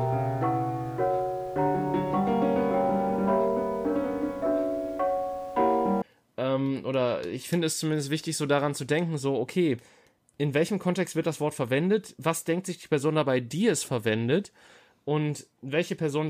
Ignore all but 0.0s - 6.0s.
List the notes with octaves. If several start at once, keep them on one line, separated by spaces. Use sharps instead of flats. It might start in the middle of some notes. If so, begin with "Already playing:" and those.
Already playing: B2 G4 A#4 E5 G5 A#5
C#3
E4 B4 F#5 C#6
F#4 A#4 C#5 F#5
D3 G4 C#5 F#5 A#5
F#3
F#3
G3 B4 F#5 C#6
A#3
C#4
B3
A#3 F#4 A#4 C#5 G5
G3
A#3
G3
A#3 G4 A#4 C#5 E5 B5
B3
C#4 D4 A#4 C#5
C#4
B3
C#4
D4 F#4 B4 E5
C#5 F#5 C#6
A#3 E4 G4 C#5 F#5 B5
G3